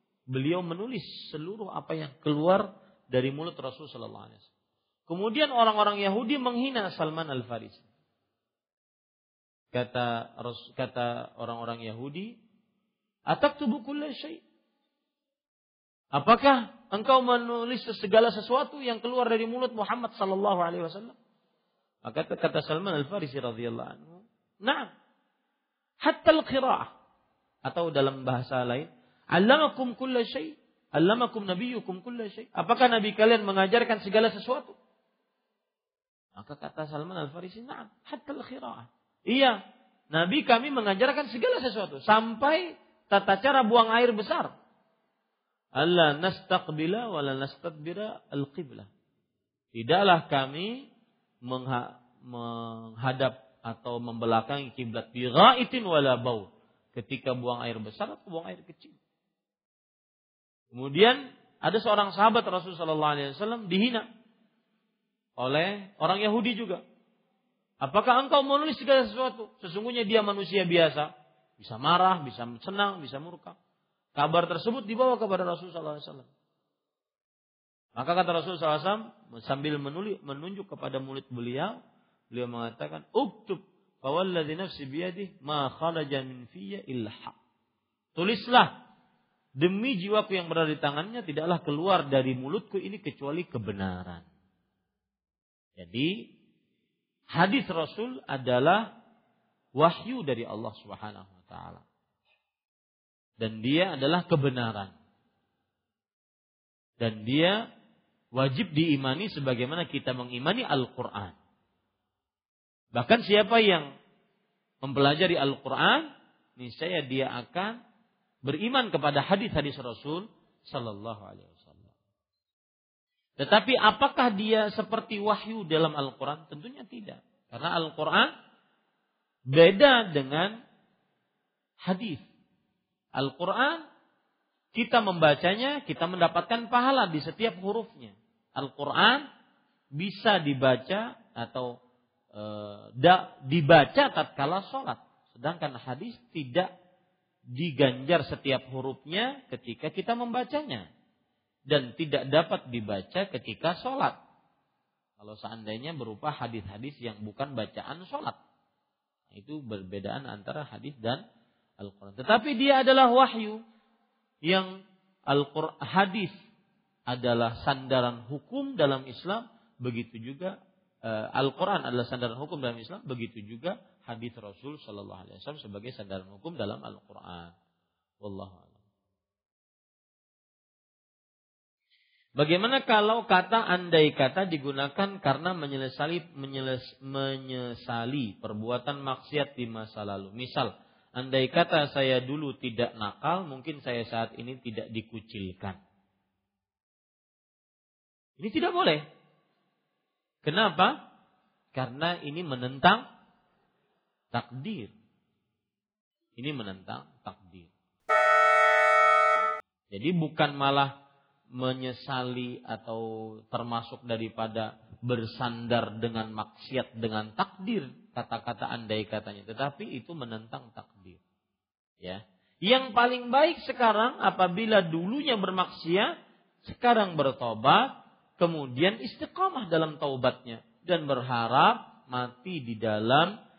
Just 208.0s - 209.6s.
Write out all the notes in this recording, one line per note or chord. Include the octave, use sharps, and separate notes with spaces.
A4 D#5 E5 F#5